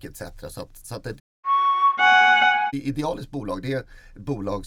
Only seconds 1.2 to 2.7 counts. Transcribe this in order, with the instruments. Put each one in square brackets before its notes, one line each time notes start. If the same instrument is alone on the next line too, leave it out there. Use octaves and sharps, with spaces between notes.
[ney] C#6
[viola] F#5 [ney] G#5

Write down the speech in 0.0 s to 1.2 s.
etc. Så att, så att ett